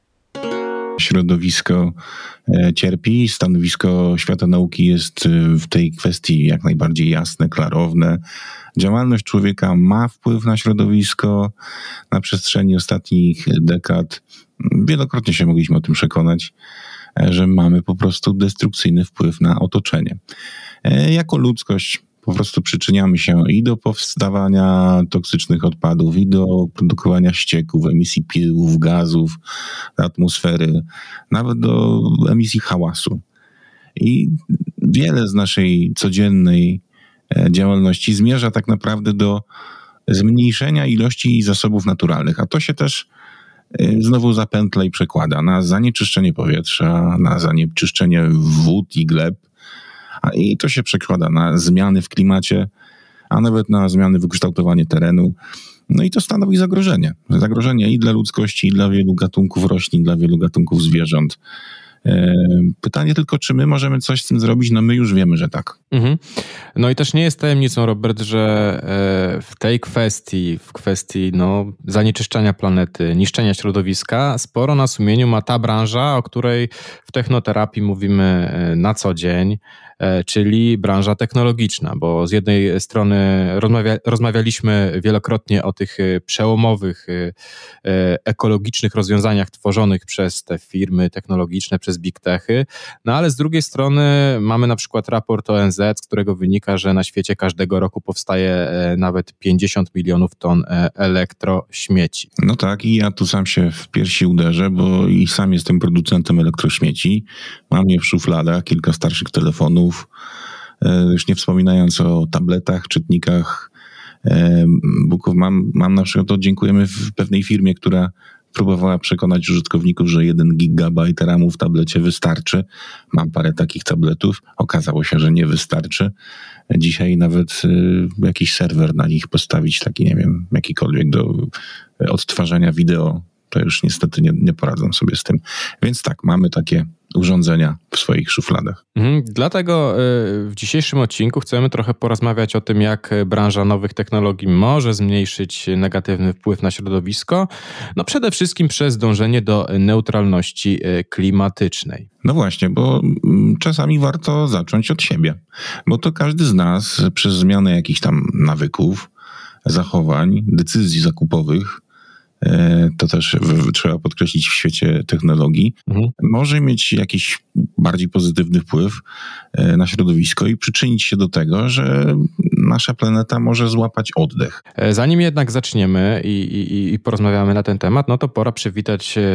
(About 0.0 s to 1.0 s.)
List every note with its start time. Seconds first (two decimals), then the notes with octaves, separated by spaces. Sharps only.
0.35 C#4
0.43 A#3
0.51 F#4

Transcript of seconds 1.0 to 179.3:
środowisko e, cierpi. Stanowisko świata nauki jest w tej kwestii jak najbardziej jasne, klarowne. Działalność człowieka ma wpływ na środowisko. Na przestrzeni ostatnich dekad wielokrotnie się mogliśmy o tym przekonać, że mamy po prostu destrukcyjny wpływ na otoczenie. Jako ludzkość po prostu przyczyniamy się i do powstawania toksycznych odpadów, i do produkowania ścieków, emisji pyłów, gazów, atmosfery, nawet do emisji hałasu. I wiele z naszej codziennej e, działalności zmierza tak naprawdę do zmniejszenia ilości zasobów naturalnych, a to się też e, znowu zapętla i przekłada na zanieczyszczenie powietrza, na zanieczyszczenie wód i gleb, i to się przekłada na zmiany w klimacie, a nawet na zmiany w kształtowaniu terenu. No i to stanowi zagrożenie. Zagrożenie i dla ludzkości, i dla wielu gatunków roślin, dla wielu gatunków zwierząt. E, pytanie tylko, czy my możemy coś z tym zrobić? No my już wiemy, że tak. Mhm. No i też nie jest tajemnicą, Robert, że e, w tej kwestii, w kwestii no, zanieczyszczania planety, niszczenia środowiska, sporo na sumieniu ma ta branża, o której w technoterapii mówimy e, na co dzień. E, czyli branża technologiczna, bo z jednej strony rozmawia, rozmawialiśmy wielokrotnie o tych przełomowych, ekologicznych rozwiązaniach tworzonych przez te firmy technologiczne, przez big techy, no ale z drugiej strony mamy na przykład raport ONZ, z którego wynika, że na świecie każdego roku powstaje nawet 50 milionów ton elektrośmieci. No tak, i ja tu sam się w piersi uderzę, bo i sam jestem producentem elektrośmieci. Mam je w szufladach, kilka starszych telefonów, E, już nie wspominając o tabletach, czytnikach e, Buków. Mam, mam na przykład, to dziękujemy w pewnej firmie, która próbowała przekonać użytkowników, że 1 gigabajt RAMu w tablecie wystarczy. Mam parę takich tabletów. Okazało się, że nie wystarczy. Dzisiaj nawet e, jakiś serwer na nich postawić, taki nie wiem, jakikolwiek do odtwarzania wideo, to już niestety nie, nie poradzą sobie z tym. Więc tak, mamy takie urządzenia w swoich szufladach. Mhm, dlatego y, w dzisiejszym odcinku chcemy trochę porozmawiać o tym, jak branża nowych technologii może zmniejszyć negatywny wpływ na środowisko. No przede wszystkim przez dążenie do neutralności y, klimatycznej. No właśnie, bo mm, czasami warto zacząć od siebie, bo to każdy z nas przez zmianę jakichś tam nawyków, zachowań, decyzji zakupowych to też trzeba podkreślić w świecie technologii, mhm. może mieć jakiś bardziej pozytywny wpływ e, na środowisko i przyczynić się do tego, że nasza planeta może złapać oddech. E, zanim jednak zaczniemy i, i, i porozmawiamy na ten temat, no to pora przywitać